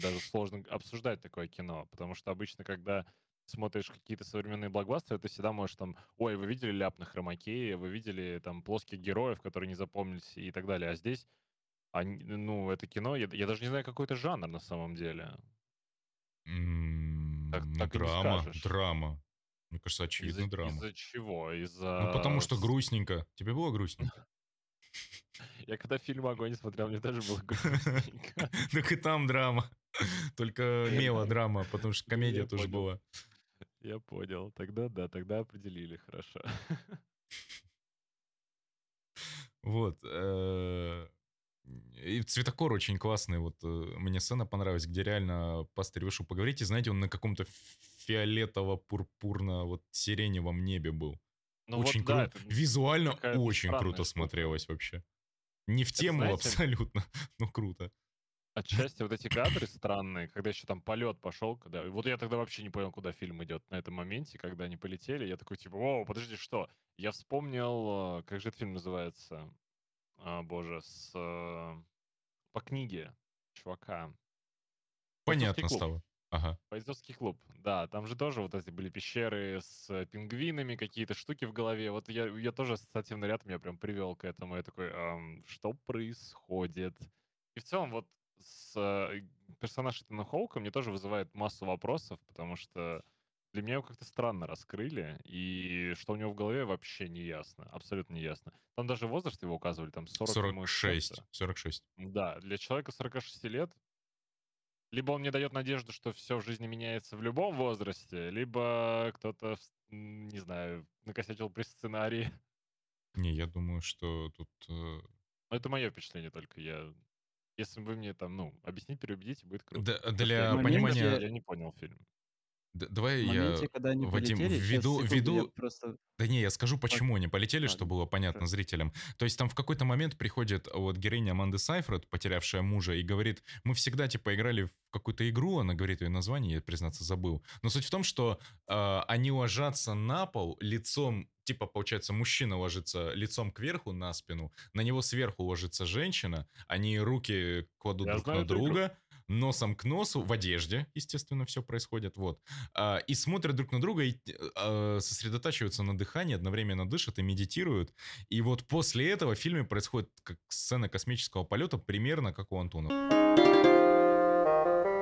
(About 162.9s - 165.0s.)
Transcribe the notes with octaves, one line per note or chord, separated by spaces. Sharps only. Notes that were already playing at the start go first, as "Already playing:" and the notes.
Already playing: C#4
G#3 D#4
G3 F4
G4
F4
F3 F4
D#3
F3
G3